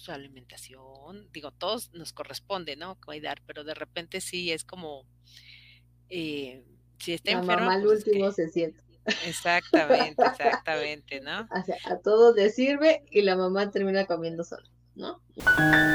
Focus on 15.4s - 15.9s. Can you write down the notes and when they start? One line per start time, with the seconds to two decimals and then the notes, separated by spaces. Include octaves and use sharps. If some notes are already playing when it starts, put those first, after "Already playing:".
15.47 F#6
15.58 D#3 G#6
15.73 A6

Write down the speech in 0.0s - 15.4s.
su alimentación, digo, todos nos corresponde, ¿no? Cuidar, pero de repente sí es como, eh, si está La enferma. mamá al pues es último que- se siente. Exactamente, exactamente, ¿no? O sea, a todos les sirve y la mamá termina comiendo sola, ¿no?